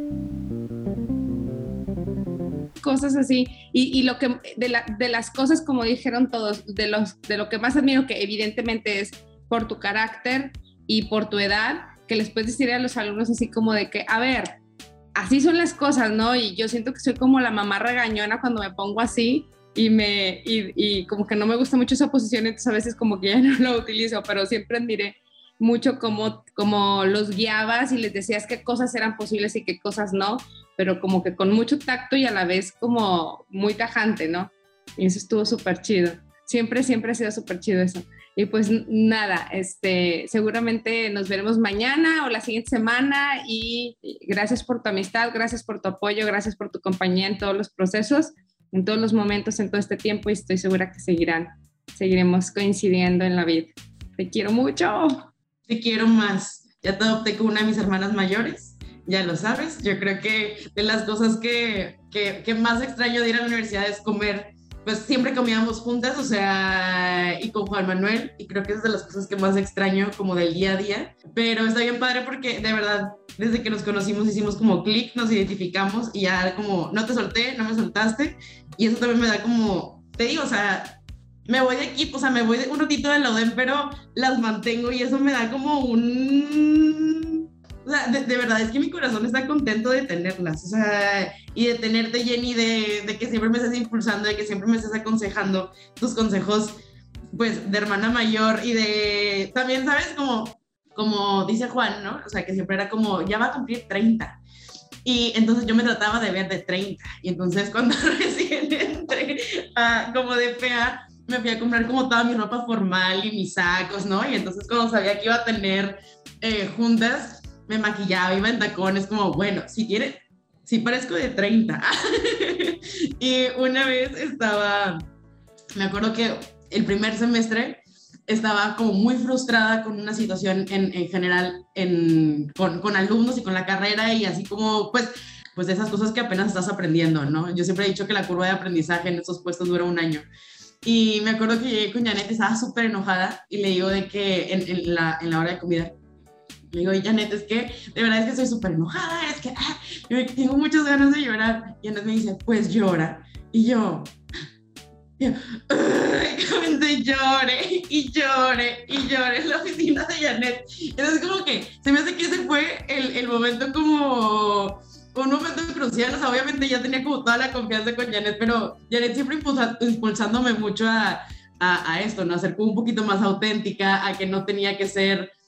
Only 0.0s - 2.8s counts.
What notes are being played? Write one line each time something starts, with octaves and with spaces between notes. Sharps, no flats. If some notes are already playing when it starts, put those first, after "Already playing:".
Already playing: D4
C2
C2
A#2
A#2
C2 G3
A#3
C2 C4
A#2
C3
C2
C2 G3
F3
C3 G3
G3
C3 F3
F3
F2
D3